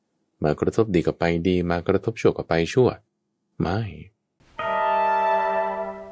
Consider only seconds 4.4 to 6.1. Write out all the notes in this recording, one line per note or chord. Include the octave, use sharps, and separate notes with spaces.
G3 A#4 D#5 E5 A5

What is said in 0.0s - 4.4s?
มากระทบดีก็ไปดี มากระทบชั่วก็ไปชั่วไม่